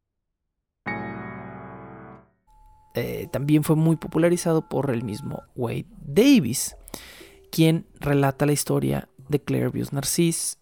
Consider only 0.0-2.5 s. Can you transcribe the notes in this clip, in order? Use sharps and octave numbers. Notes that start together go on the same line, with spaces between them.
C2 A2 F#3 G#5 A#6 C#7